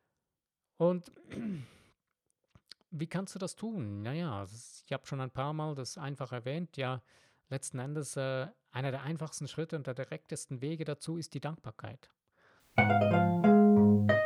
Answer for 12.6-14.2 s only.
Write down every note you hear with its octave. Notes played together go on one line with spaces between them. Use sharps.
G#2 F#5
F5
D#5
F3 F5
G#3 F5
G#2
D#5